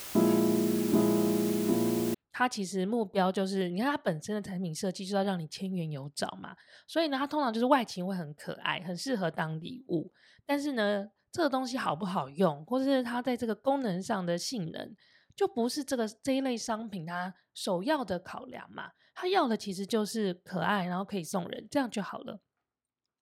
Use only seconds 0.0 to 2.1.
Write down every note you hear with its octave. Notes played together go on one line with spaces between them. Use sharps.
A#2 F3 G#3 E4
A#2 F3 G#3 E4
A#2 F3 G#3 E4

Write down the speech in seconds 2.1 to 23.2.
它其实目标就是，你看它本身的产品设计就要让你千元有找嘛，所以呢，它通常就是外形会很可爱，很适合当礼物。但是呢，这个东西好不好用，或者是它在这个功能上的性能，就不是这个这一类商品它首要的考量嘛。它要的其实就是可爱，然后可以送人，这样就好了。